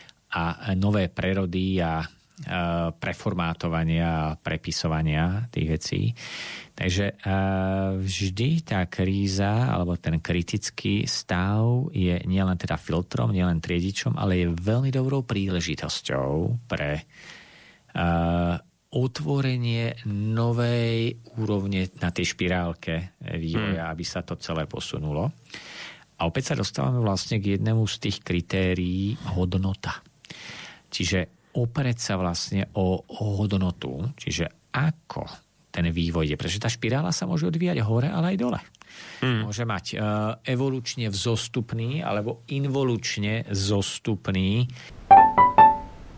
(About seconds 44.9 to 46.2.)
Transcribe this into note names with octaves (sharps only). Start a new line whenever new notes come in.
G5
A5
B5
A5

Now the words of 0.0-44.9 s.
a nové prerody a preformátovania a prepisovania tých vecí. Takže vždy tá kríza alebo ten kritický stav je nielen teda filtrom, nielen triedičom, ale je veľmi dobrou príležitosťou pre otvorenie novej úrovne na tej špirálke vývoja, hmm. aby sa to celé posunulo. A opäť sa dostávame vlastne k jednému z tých kritérií hodnota. Čiže oprieť sa vlastne o, o hodnotu, čiže ako ten vývoj je. Pretože tá špirála sa môže odvíjať hore, ale aj dole. Hmm. Môže mať uh, evolučne vzostupný alebo involučne zostupný